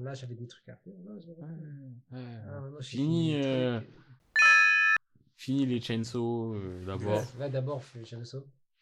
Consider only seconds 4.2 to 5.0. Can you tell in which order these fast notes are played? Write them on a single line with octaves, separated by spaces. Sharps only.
A6 D#7 E6 G#6